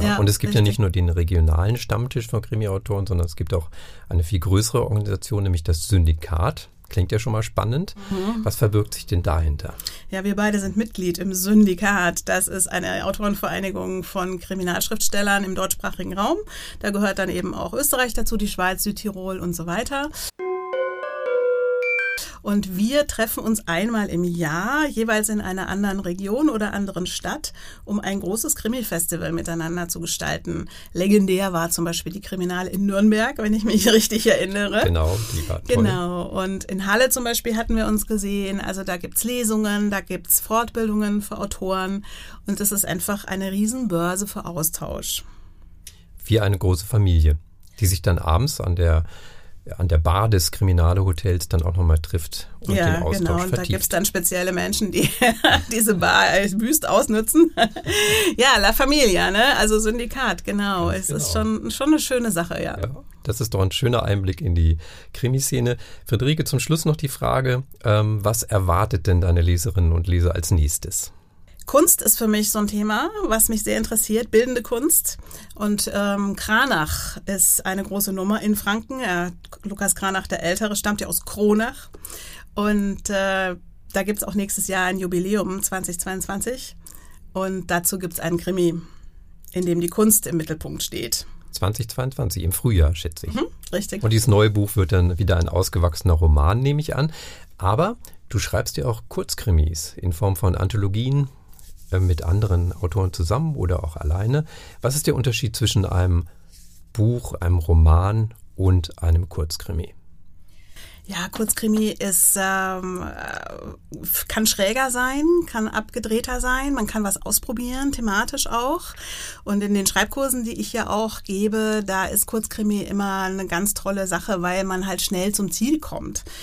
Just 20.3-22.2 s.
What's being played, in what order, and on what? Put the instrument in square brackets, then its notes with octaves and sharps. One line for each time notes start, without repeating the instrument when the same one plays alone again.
[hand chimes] F#4
C5
D5
B4
D7
G6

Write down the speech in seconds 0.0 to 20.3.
ja. Und es gibt richtig. ja nicht nur den regionalen Stammtisch von Krimi-Autoren, sondern es gibt auch eine viel größere Organisation, nämlich das Syndikat. Klingt ja schon mal spannend. Mhm. Was verbirgt sich denn dahinter? Ja, wir beide sind Mitglied im Syndikat. Das ist eine Autorenvereinigung von Kriminalschriftstellern im deutschsprachigen Raum. Da gehört dann eben auch Österreich dazu, die Schweiz, Südtirol und so weiter.